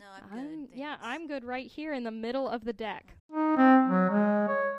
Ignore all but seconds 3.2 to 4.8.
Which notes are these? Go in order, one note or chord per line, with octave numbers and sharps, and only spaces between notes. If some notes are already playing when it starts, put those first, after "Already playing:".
D#4
C4
F#3
G#3
C#5